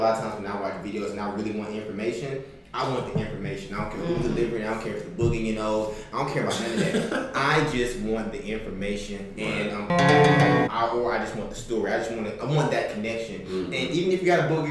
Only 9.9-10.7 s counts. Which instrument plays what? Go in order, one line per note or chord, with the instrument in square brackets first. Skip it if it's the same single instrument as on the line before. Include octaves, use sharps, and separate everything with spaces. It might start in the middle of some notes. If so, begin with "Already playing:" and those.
Already playing: [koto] F3
C#3
D3
C#3
B2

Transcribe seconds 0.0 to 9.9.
lot of times when I watch videos and I really want information, I want the information. I don't care who's Mm-hmm. delivering. I don't care if it's the boogie, you know. I don't care about none of that. I just want the information, and um,